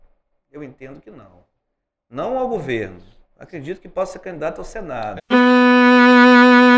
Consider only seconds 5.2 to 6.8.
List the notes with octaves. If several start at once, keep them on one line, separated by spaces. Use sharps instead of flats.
B3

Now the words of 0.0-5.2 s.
Eu entendo que não. Não ao governo. Acredito que possa ser candidato ao Senado.